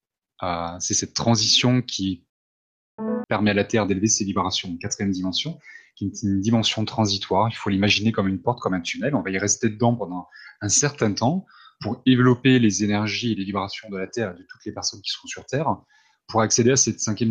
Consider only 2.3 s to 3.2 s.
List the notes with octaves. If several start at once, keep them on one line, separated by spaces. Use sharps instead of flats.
A3
B3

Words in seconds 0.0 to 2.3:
Euh, c'est cette transition qui